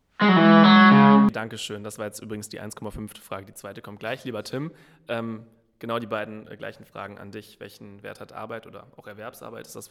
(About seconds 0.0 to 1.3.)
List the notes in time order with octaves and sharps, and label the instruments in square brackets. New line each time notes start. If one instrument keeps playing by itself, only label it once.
[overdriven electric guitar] G#3
F#3
[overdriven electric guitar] E3 [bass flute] G#3
[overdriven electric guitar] F#3
C#3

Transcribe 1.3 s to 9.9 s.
danke schön. Das war jetzt übrigens die 1,5. Frage. Die zweite kommt gleich. Lieber Tim, ähm, genau die beiden äh, gleichen Fragen an dich. Welchen Wert hat Arbeit oder auch Erwerbsarbeit? Ist das